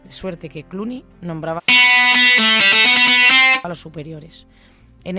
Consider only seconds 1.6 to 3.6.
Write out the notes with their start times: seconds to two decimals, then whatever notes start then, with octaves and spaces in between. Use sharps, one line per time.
1.69 B3
2.15 B3
2.38 A3
2.61 G3
2.73 A3
2.85 B3
2.97 B3
3.08 B3
3.30 C4